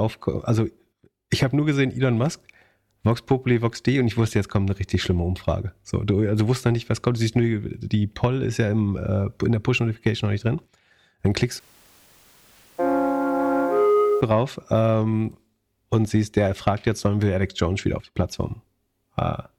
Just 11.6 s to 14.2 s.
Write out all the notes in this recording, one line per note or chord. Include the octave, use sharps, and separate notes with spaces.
F3 C#4
G#4